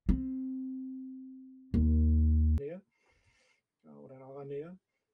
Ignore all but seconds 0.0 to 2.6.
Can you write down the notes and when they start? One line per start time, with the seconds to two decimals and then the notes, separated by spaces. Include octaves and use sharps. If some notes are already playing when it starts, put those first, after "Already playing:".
0.09 C4
1.74 D#2 D#3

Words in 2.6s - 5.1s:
Nähe. Ja, oder in eurer Nähe.